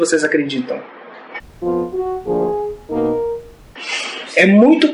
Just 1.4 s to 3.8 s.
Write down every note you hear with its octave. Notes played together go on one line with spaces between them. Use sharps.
F2 F3 B3 F4
F#4
D2 D3 F3 A#3 G#4
B2 A#3 D#4 A#4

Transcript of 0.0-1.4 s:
vocês acreditam?